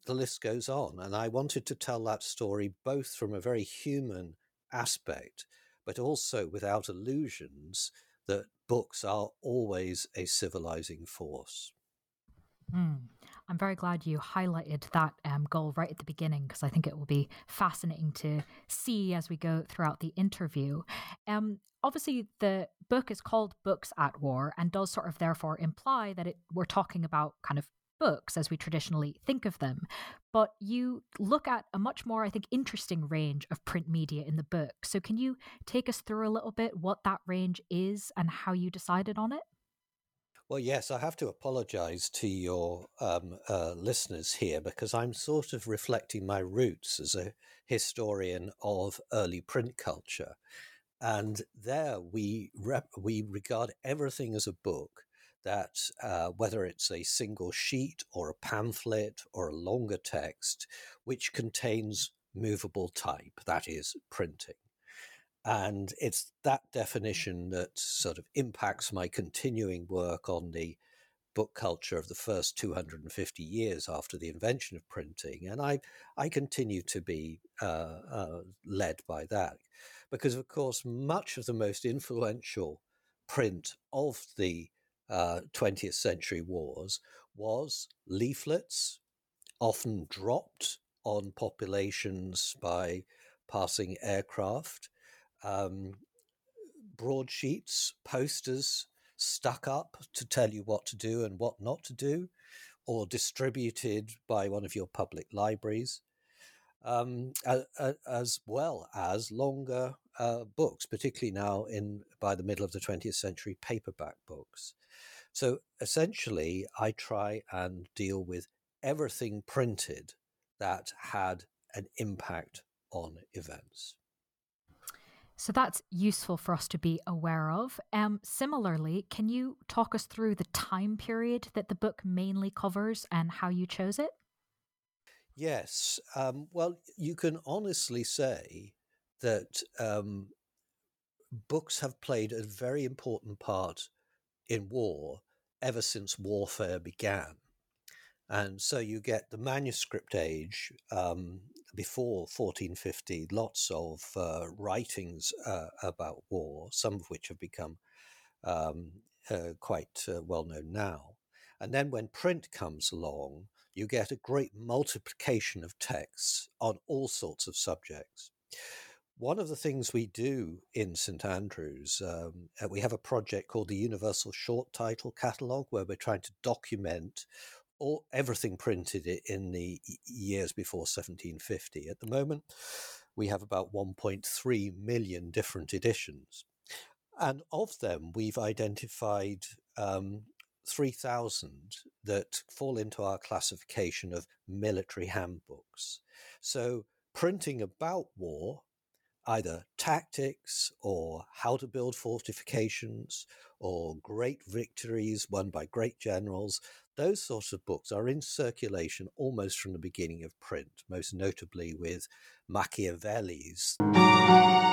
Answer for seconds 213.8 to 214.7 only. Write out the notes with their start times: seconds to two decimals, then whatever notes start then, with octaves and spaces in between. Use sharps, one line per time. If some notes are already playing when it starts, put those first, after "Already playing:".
Already playing: G#2 D#3
213.95 F#3 A#5 D6
214.28 F#3 F#5 A#5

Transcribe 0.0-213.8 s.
the list goes on. And I wanted to tell that story both from a very human aspect, but also without illusions that books are always a civilizing force. Mm. I'm very glad you highlighted that um, goal right at the beginning because I think it will be fascinating to see as we go throughout the interview. Um, obviously, the book is called Books at War and does sort of therefore imply that it, we're talking about kind of books as we traditionally think of them. But you look at a much more, I think, interesting range of print media in the book. So, can you take us through a little bit what that range is and how you decided on it? Well, yes, I have to apologize to your um, uh, listeners here because I'm sort of reflecting my roots as a historian of early print culture. And there we, rep- we regard everything as a book that, uh, whether it's a single sheet or a pamphlet or a longer text, which contains movable type, that is, printing. And it's that definition that sort of impacts my continuing work on the book culture of the first 250 years after the invention of printing. And I, I continue to be uh, uh, led by that because, of course, much of the most influential print of the uh, 20th century wars was leaflets, often dropped on populations by passing aircraft um, broadsheets, posters stuck up to tell you what to do and what not to do, or distributed by one of your public libraries, um, as well as longer uh, books, particularly now in by the middle of the 20th century, paperback books. So essentially, I try and deal with everything printed that had an impact on events. So that's useful for us to be aware of. Um, similarly, can you talk us through the time period that the book mainly covers and how you chose it? Yes. Um, well, you can honestly say that um, books have played a very important part in war ever since warfare began. And so you get the manuscript age um, before 1450, lots of uh, writings uh, about war, some of which have become um, uh, quite uh, well known now. And then when print comes along, you get a great multiplication of texts on all sorts of subjects. One of the things we do in St Andrews, um, uh, we have a project called the Universal Short Title Catalogue, where we're trying to document all everything printed in the years before 1750. At the moment, we have about 1.3 million different editions. And of them, we've identified um, 3,000 that fall into our classification of military handbooks. So, printing about war either tactics or how to build fortifications or great victories won by great generals. Those sorts of books are in circulation almost from the beginning of print, most notably with Machiavelli's